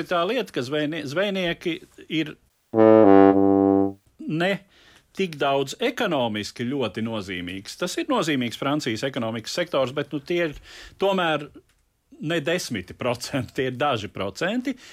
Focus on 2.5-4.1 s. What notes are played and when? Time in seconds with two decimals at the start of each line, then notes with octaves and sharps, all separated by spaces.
2.75 A2
3.04 G2
3.33 G2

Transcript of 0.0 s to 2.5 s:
ir tā lieta, ka zvejnie, zvejnieki ir